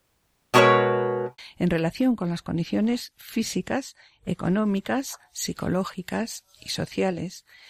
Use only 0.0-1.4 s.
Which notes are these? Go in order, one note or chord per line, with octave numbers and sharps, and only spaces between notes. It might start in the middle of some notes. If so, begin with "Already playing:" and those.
B2 G#3 F#4 A#4 B4 C#5